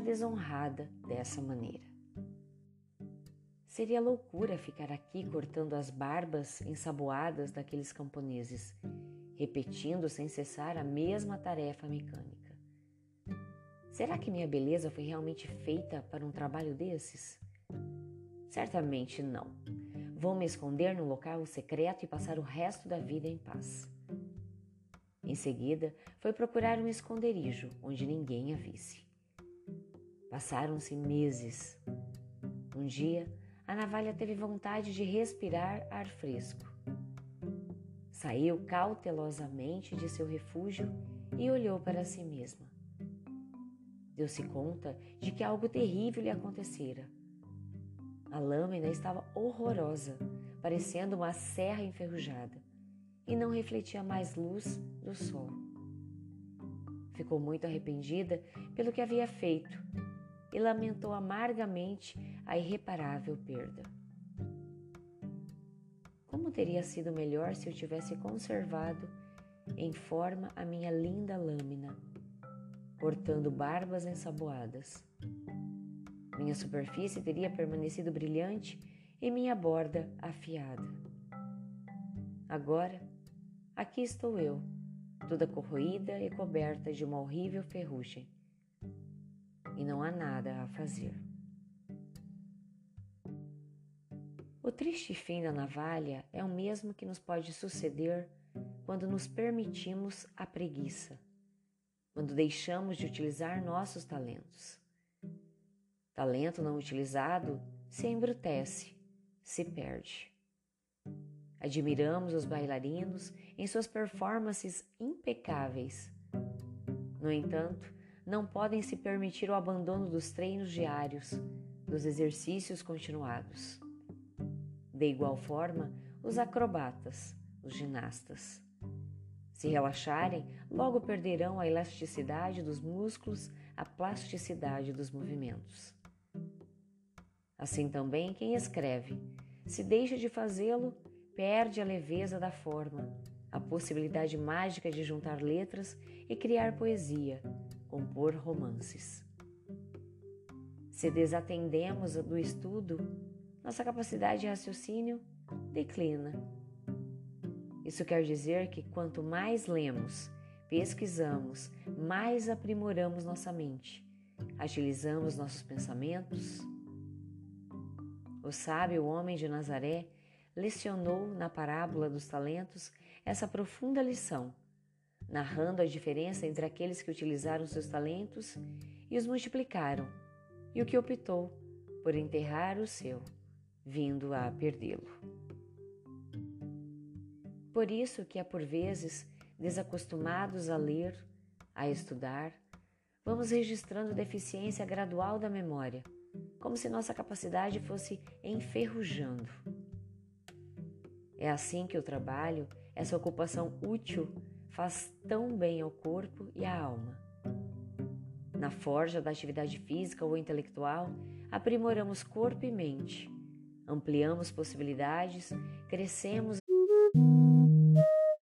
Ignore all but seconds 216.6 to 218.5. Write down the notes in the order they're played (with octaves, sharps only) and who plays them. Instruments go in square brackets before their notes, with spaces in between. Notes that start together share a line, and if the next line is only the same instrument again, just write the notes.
[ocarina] F#4
G#4
[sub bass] D#3 [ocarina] B3
[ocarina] D#5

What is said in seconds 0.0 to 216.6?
desonrada dessa maneira. Seria loucura ficar aqui cortando as barbas ensaboadas daqueles camponeses, repetindo sem cessar a mesma tarefa mecânica. Será que minha beleza foi realmente feita para um trabalho desses? Certamente não. Vou me esconder num local secreto e passar o resto da vida em paz. Em seguida, foi procurar um esconderijo onde ninguém a visse. Passaram-se meses. Um dia, a navalha teve vontade de respirar ar fresco. Saiu cautelosamente de seu refúgio e olhou para si mesma. Deu-se conta de que algo terrível lhe acontecera. A lâmina estava horrorosa, parecendo uma serra enferrujada e não refletia mais luz do sol. Ficou muito arrependida pelo que havia feito e lamentou amargamente a irreparável perda. Como teria sido melhor se eu tivesse conservado em forma a minha linda lâmina, cortando barbas ensaboadas. Minha superfície teria permanecido brilhante e minha borda afiada. Agora Aqui estou eu, toda corroída e coberta de uma horrível ferrugem. E não há nada a fazer. O triste fim da navalha é o mesmo que nos pode suceder quando nos permitimos a preguiça, quando deixamos de utilizar nossos talentos. Talento não utilizado se embrutece, se perde. Admiramos os bailarinos em suas performances impecáveis. No entanto, não podem se permitir o abandono dos treinos diários, dos exercícios continuados. De igual forma, os acrobatas, os ginastas. Se relaxarem, logo perderão a elasticidade dos músculos, a plasticidade dos movimentos. Assim também quem escreve, se deixa de fazê-lo, perde a leveza da forma, a possibilidade mágica de juntar letras e criar poesia, compor romances. Se desatendemos do estudo, nossa capacidade de raciocínio declina. Isso quer dizer que quanto mais lemos, pesquisamos, mais aprimoramos nossa mente, agilizamos nossos pensamentos. O sábio homem de Nazaré lecionou na parábola dos talentos essa profunda lição, narrando a diferença entre aqueles que utilizaram seus talentos e os multiplicaram, e o que optou por enterrar o seu, vindo a perdê-lo. Por isso que é por vezes, desacostumados a ler, a estudar, vamos registrando deficiência gradual da memória, como se nossa capacidade fosse enferrujando. É assim que o trabalho, essa ocupação útil, faz tão bem ao corpo e à alma. Na forja da atividade física ou intelectual, aprimoramos corpo e mente, ampliamos possibilidades, crescemos